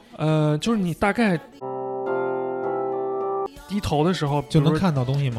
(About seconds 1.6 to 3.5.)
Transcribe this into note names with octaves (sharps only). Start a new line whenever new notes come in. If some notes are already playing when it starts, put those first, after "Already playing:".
Already playing: C3 G3 A3 E5
C3 F3 A3 F5
C3 E3 A3 E5
D5
C3 G3 D5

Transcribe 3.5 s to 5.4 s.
低头的时候就能看到东西吗？